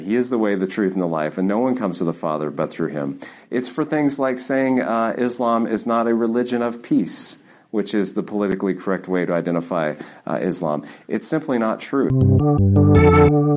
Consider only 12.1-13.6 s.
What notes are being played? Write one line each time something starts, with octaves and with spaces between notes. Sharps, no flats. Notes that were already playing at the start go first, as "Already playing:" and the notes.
Already playing: C3
G2
D3
G2
D3
F2 A4
D3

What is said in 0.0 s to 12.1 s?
He is the way, the truth, and the life, and no one comes to the Father but through him. It's for things like saying uh, Islam is not a religion of peace which is the politically correct way to identify uh, Islam. It's simply not true.